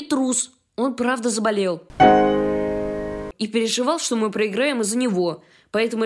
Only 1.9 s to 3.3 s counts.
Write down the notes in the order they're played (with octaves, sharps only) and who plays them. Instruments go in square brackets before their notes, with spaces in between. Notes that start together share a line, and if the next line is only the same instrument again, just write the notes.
[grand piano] D#3 G#3 C4 D#4 F#5